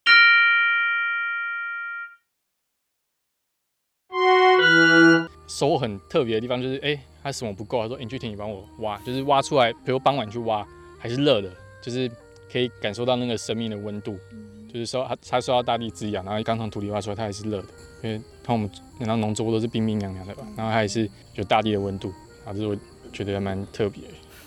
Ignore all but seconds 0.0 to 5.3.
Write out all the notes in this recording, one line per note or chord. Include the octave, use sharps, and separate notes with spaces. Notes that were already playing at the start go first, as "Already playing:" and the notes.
F6 A#6 D7 F7 G7
F#4 C6
E3 B4 F6